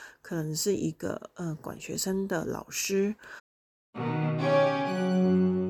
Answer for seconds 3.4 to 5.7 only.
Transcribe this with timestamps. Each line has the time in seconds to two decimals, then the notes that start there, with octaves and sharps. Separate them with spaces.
3.95 B2 D#3
4.37 C#3 C#4 G4
4.88 F#3 F#6
5.20 F#2